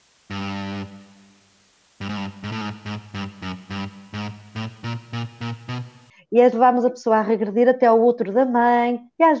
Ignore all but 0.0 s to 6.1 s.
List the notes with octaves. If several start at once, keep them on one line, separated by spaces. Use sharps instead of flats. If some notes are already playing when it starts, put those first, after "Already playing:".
G2
G2
G#2
G2
G#2
A2
G#2
G#2
G2
F#2
G2
G#2
A2
A#2
A#2
A#2
B2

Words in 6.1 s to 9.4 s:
e levamos a pessoa a regredir até ao outro da mãe, e às